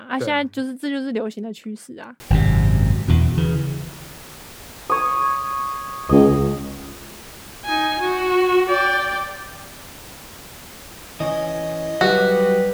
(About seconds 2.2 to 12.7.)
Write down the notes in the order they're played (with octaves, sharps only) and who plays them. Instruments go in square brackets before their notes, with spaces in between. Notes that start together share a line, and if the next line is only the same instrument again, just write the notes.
[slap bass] G#1 F#2 C3
E2 B2
C#3 E3
[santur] C#5 D#6
[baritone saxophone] C#2 [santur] D#5
[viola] D#4 G#5
F#4
D5 G5
[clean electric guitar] E3 C#4 [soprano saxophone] D#5
[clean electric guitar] F#3 G3 [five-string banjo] F#4 [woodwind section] G4 B4